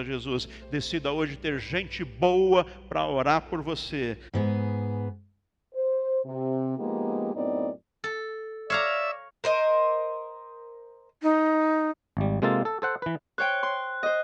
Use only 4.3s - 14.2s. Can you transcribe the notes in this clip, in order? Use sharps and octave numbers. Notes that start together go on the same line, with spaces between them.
G#2 B3 G#4
C5
C3
F3 G#3 A#3 B3 D#4 G4
F#2 A2 B3 C4 D#4 D5
A4
C#5 D5 E5 F5 A#5
A#4 C5 D#5
D#4
G#1 G3
C3 G#3 A#3 F4 A4 A5
A4
A4 C5 F#5
E3 B4
C5 C#5 G5 F#6
C6
C5 D#5